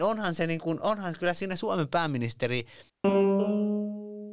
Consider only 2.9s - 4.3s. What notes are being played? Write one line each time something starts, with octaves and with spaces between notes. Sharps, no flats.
G3
G#3